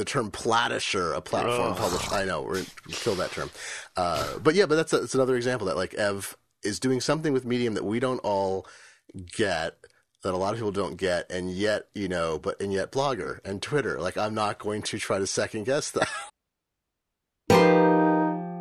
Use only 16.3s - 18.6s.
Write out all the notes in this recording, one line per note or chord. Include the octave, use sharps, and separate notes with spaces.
F3 D#4 G4 A#4 B4 G5 C6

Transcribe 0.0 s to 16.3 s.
term platisher, a platform publisher. I know we're we kill that term, uh, but yeah, but that's a, that's another example that like Ev is doing something with Medium that we don't all get. That a lot of people don't get, and yet you know, but and yet Blogger and Twitter, like I'm not going to try to second guess that.